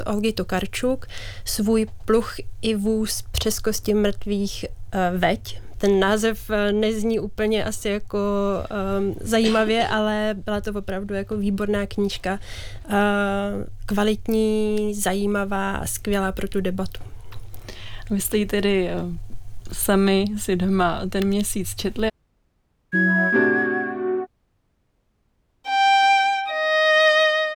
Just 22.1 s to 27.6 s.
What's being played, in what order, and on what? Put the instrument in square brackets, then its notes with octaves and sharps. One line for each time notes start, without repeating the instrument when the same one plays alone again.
[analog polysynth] F#3 E4 [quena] G#6
[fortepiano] A2 C3 D4 [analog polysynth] F#4
[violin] G5
D#5